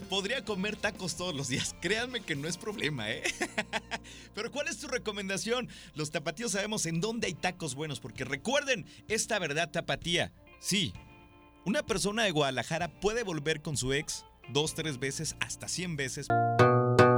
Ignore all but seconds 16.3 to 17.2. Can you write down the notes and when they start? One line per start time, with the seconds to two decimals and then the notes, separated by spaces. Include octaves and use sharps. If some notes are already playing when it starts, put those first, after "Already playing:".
Already playing: A#2 F4
16.59 B2
16.99 B2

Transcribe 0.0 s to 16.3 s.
Podría comer tacos todos los días. Créanme que no es problema, ¿eh? Pero ¿cuál es tu recomendación? Los tapatíos sabemos en dónde hay tacos buenos, porque recuerden esta verdad tapatía. Sí, una persona de Guadalajara puede volver con su ex dos, tres veces, hasta 100 veces,